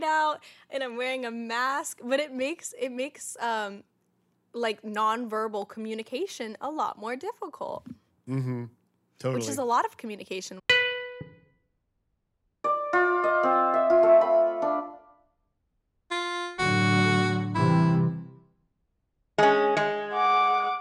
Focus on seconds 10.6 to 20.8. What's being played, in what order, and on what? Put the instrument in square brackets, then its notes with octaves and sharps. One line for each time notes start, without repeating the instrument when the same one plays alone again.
[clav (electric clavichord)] B4
[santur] D5
F4
D#5
C4
E5
F4
A3
B5
D4
[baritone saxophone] F4
[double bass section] A2 D3 F#3 [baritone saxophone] F#4
[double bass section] C3 E3 G3 [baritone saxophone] E4
[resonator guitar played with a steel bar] G#3 C#4
G#3
[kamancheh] F#5 D6